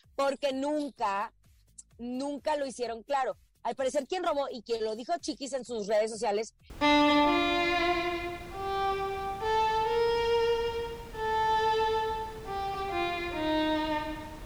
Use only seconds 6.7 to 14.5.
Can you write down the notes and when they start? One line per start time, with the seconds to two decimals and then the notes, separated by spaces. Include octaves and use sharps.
6.81 D4
7.25 F4
8.55 G4
9.43 A4
9.85 A#4
11.16 A4
12.47 G4
12.91 F4
13.34 D#4